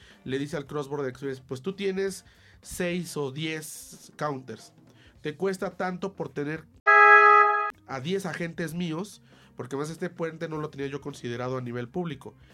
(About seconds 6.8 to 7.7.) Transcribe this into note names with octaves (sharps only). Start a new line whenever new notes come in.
G#4 E5 G#5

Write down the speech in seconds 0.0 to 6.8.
le dice al Cross Border Express, pues tú tienes 6 o 10 counters. Te cuesta tanto por tener